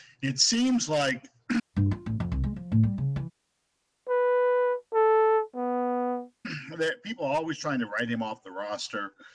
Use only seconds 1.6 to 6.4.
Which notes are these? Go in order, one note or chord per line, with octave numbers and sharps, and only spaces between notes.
G2
F4
A1
F2
C2
G#3
F3
A2
G3
C#3
E3
B4
A4
B3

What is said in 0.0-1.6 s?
it seems like